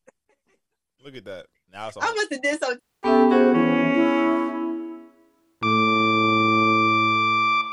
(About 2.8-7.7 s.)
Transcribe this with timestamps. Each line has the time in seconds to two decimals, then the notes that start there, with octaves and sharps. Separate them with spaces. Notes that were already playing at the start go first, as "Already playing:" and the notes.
3.04 B3 C#4 G4 A4 E5
3.31 F#4 G#4 C5
3.54 E3 C#4
3.95 E4
5.63 A2 D6